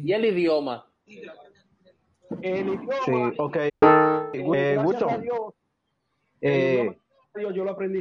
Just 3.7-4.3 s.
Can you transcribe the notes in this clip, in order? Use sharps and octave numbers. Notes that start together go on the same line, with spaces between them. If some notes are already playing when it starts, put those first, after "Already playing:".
D#3 A4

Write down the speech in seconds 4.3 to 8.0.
eh, gracias Wilson. a Dios, Eh, Dios, yo lo aprendí